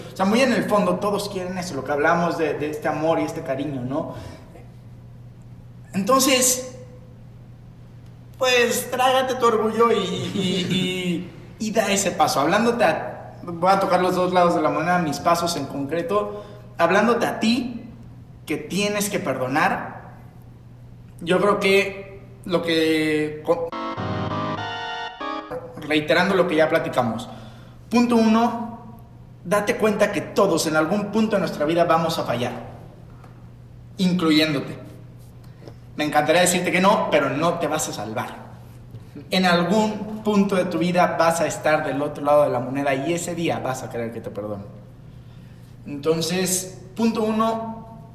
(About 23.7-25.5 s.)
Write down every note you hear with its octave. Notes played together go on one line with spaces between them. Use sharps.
A#3 C#4 E4 C5
G2 A#2 D#3 F#3 C4
G#2 D#3 B3 C4 D4
A#4 F5 F#5 A5
C#4 D#4 G#4 D5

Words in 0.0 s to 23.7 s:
O sea, muy en el fondo todos quieren eso, lo que hablamos de, de este amor y este cariño, ¿no? Entonces, pues trágate tu orgullo y, y- y- y da ese paso. Hablándote a, voy a tocar los dos lados de la moneda, mis pasos en concreto, hablándote a ti que tienes que perdonar, yo creo que lo que,